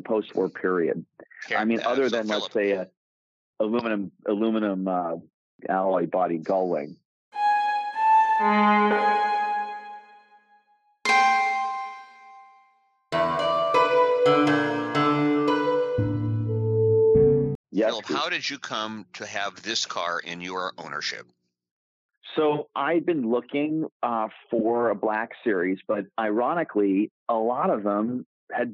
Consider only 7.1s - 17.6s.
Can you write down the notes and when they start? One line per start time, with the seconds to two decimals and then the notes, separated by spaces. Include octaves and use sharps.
7.35 G#5
7.95 A5
8.43 G#3
8.94 G#5
11.05 G5 C6
13.12 E2
13.39 D5
13.74 B4
14.26 D3
14.47 A#2
14.95 D3
15.48 B4
15.98 A2 A#3 D4
16.48 A4
17.15 C#3 G3 B3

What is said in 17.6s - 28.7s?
Yes. Philip, how did you come to have this car in your ownership? So I'd been looking uh, for a black series, but ironically, a lot of them had